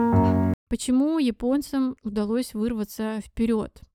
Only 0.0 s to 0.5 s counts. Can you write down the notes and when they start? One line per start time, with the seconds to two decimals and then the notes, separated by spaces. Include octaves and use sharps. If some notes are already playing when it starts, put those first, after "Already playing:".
Already playing: A#3
0.12 F#2